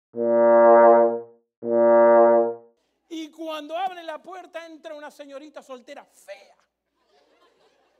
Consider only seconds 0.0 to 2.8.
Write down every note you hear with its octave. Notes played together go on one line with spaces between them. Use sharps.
A#2
A#2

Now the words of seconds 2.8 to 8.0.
Y cuando abre la puerta entra una señorita soltera fea,